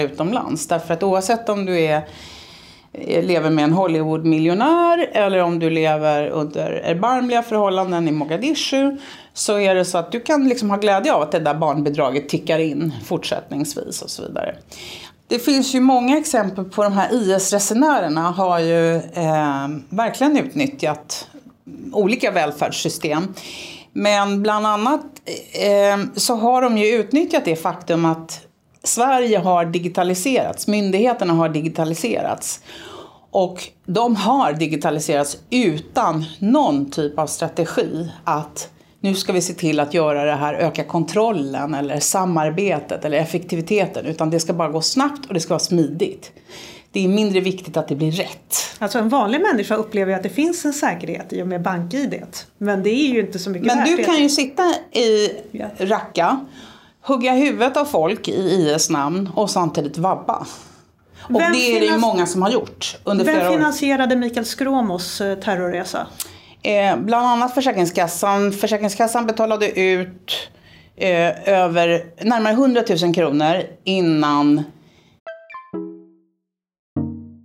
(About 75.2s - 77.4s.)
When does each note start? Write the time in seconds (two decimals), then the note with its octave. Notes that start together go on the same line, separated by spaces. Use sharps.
75.27 E5 G6
75.50 C6 A6 D7
75.73 F#3 E4 G#4
76.96 F#2 D3 A#3 C#4 D#4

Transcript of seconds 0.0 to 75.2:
utomlands. Därför att oavsett om du är eh, lever med en Hollywood-miljonär eller om du lever under erbarmliga förhållanden i Mogadishu så är det så att du kan liksom ha glädje av att det där barnbidraget tickar in fortsättningsvis och så vidare. Det finns ju många exempel på de här IS-resenärerna har ju eh, verkligen utnyttjat olika välfärdssystem. Men bland annat eh, så har de ju utnyttjat det faktum att Sverige har digitaliserats, myndigheterna har digitaliserats. Och de har digitaliserats utan någon typ av strategi att nu ska vi se till att göra det här, öka kontrollen eller samarbetet eller effektiviteten. Utan det ska bara gå snabbt och det ska vara smidigt det är mindre viktigt att det blir rätt. Alltså en vanlig människa upplever att det finns en säkerhet i och med bank-id. Men det är ju inte så mycket Men värt. du kan ju sitta i Raqqa, hugga huvudet av folk i IS namn och samtidigt vabba. Och vem det är det ju många som har gjort under flera år. Vem finansierade Mikael Skråmos eh, terrorresa? Eh, bland annat Försäkringskassan. Försäkringskassan betalade ut eh, över närmare 100 000 kronor innan